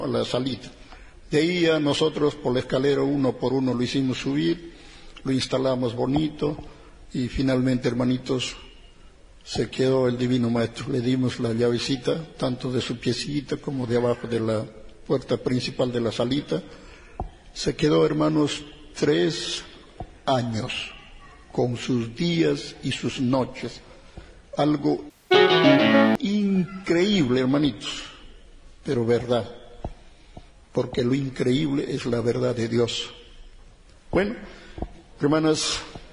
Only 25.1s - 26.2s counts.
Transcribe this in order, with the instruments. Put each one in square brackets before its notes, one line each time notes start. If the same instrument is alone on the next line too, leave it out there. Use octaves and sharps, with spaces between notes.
[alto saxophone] F#4
[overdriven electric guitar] F#3 [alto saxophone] G#4
[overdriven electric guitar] E3 [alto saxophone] F#4
[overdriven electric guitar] C#3 [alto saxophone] D#4
[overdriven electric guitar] A2 [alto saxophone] C#4
[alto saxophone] C#4